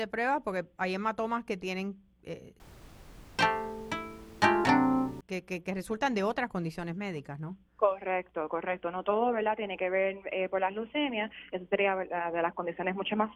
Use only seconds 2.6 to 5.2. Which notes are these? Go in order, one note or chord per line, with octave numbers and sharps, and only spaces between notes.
A3 G4 C5
E4
G#3 A3 F4 G4
C3 F#3 C4 D4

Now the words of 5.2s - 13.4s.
que, que, resultan de otras condiciones médicas, ¿no? Correcto, correcto. No todo, ¿verdad? Tiene que ver eh, por las leucemias. Eso sería de las condiciones mucho más